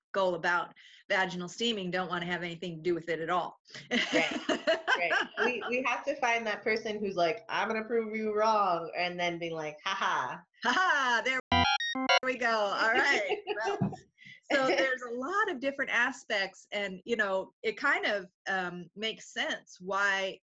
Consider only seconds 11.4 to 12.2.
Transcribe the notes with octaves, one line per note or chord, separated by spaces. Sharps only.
F2 B3 F5 G5 B5
G5 G#5 F6
A#6
C4
C5 C#5 F5 F#5 B5 F6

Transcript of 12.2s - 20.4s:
we go. All right. Well, so there's a lot of different aspects, and you know, it kind of um, makes sense why